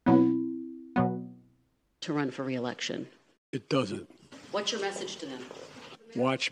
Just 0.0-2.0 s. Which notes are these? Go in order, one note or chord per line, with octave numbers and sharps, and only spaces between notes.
B2 F#3 B3 C4 E4
B2 F#3 B3